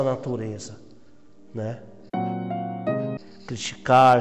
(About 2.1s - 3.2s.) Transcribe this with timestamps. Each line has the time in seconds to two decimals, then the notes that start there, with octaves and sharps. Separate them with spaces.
2.13 A#2 F#3 C4 F#5
2.50 F5
2.87 C3 D#3 G#3 C4 D#4 D#5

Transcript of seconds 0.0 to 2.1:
natureza, né?